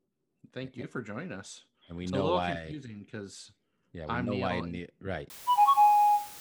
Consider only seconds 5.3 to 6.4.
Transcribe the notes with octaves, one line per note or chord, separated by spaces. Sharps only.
B5
G#5
C#6
G#5